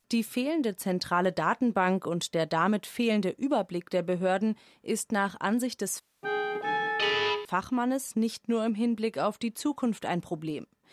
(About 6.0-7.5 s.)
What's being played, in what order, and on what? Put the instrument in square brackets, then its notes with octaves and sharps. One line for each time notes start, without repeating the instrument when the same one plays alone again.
[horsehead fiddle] G#4 [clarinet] G5
[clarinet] A4 [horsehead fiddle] G#5
[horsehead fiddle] G#4 [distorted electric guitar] D#5 B5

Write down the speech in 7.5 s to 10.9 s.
Fachmannes nicht nur im Hinblick auf die Zukunft ein Problem.